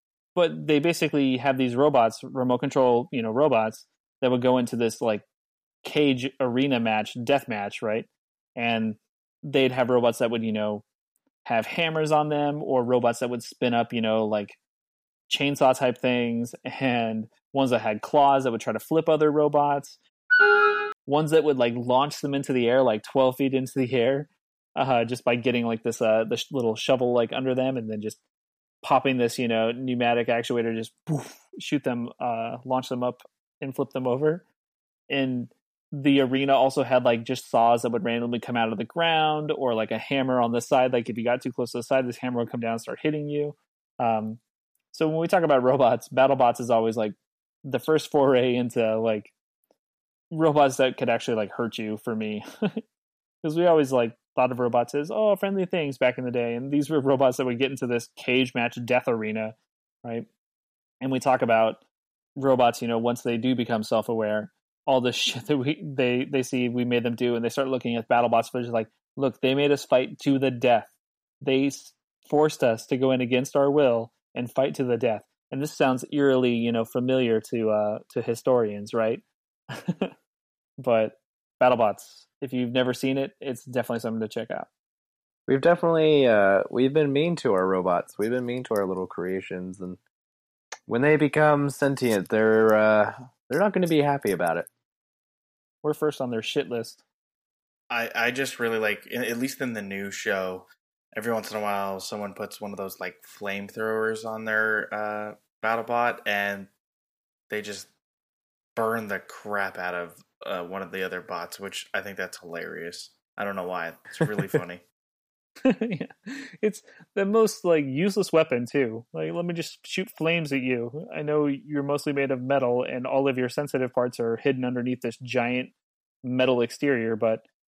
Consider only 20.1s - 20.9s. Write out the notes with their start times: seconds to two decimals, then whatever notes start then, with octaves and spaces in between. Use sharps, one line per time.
20.31 F#6
20.39 G#4 F6
20.61 E6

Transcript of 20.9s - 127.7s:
ones that would like launch them into the air like 12 feet into the air uh, just by getting like this uh, this little shovel like under them and then just popping this you know pneumatic actuator just poof, shoot them uh, launch them up and flip them over. And the arena also had like just saws that would randomly come out of the ground or like a hammer on the side. Like if you got too close to the side this hammer would come down and start hitting you. Um, so when we talk about robots battlebots is always like the first foray into like robots that could actually like hurt you for me. Because we always like thought of robots as oh friendly things back in the day. And these were robots that would get into this cage match death arena right? And we talk about robots you know once they do become self-aware all the shit that we they they see we made them do and they start looking at battlebots footage like look they made us fight to the death they forced us to go in against our will and fight to the death and this sounds eerily you know familiar to uh to historians right but battlebots if you've never seen it, it's definitely something to check out. We've definitely uh, we've been mean to our robots. We've been mean to our little creations, and when they become sentient, they're uh, they're not going to be happy about it. We're first on their shit list. I I just really like, at least in the new show, every once in a while, someone puts one of those like flamethrowers on their uh, BattleBot, and they just burn the crap out of uh, one of the other bots, which I think that's hilarious. I don't know why. It's really funny. yeah. It's the most like useless weapon too. Like let me just shoot flames at you. I know you're mostly made of metal and all of your sensitive parts are hidden underneath this giant metal exterior, but